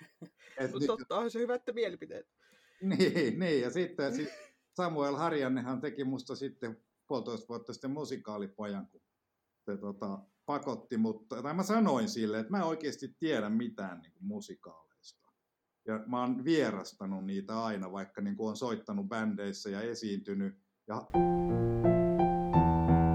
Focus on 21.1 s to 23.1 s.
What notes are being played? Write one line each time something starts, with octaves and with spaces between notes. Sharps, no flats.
F3 G5
A#2
F3 E5
F3 G5
E2 A5
E2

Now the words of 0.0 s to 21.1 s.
Et nyt, totta on se hyvä, että mielipiteet. niin, niin, ja sitten sit Samuel Harjannehan teki musta sitten puolitoista vuotta sitten musikaalipojan, kun se tota, pakotti, mutta tai mä sanoin sille, että mä en oikeasti tiedä mitään niin kuin musikaaleista. Ja mä oon vierastanut niitä aina, vaikka niin kuin on soittanut bändeissä ja esiintynyt ja